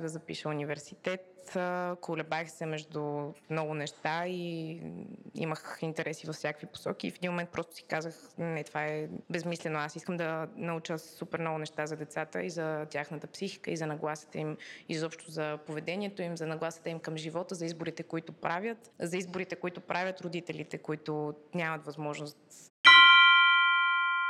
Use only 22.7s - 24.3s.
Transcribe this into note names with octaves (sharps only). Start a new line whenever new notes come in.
C6 F6 B6 D7 G7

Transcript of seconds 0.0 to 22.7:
да запиша университет, колебах се между много неща и имах интереси във всякакви посоки и в един момент просто си казах, не, това е безмислено, аз искам да науча супер много неща за децата и за тяхната психика и за нагласата им, изобщо за поведението им, за нагласата им към живота, за изборите, които правят, за изборите, които правят родителите, които нямат възможност